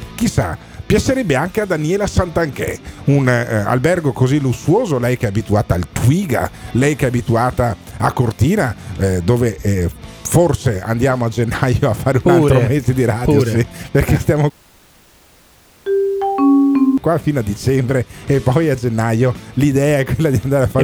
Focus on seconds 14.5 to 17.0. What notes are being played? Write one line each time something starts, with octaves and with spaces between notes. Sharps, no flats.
G4
G5
C#4
C4